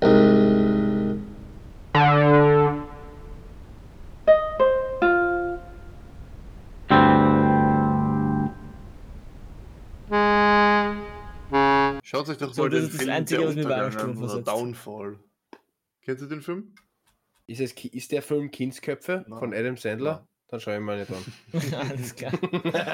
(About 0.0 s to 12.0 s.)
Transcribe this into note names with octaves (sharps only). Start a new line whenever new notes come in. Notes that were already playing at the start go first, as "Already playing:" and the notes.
C2 G#2
D3
D#5
C5
F4
D2 G2 G3 C4
G#3
C#3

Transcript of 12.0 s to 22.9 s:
schaut euch doch So, mal das den ist das Film Einzige, Der was mir Weihnachtsstimmung versetzt. Downfall. Kennst du den Film? Ist, es, ist der Film Kindsköpfe Nein. von Adam Sandler? Nein. Dann schaue ich mal nicht an. Alles klar.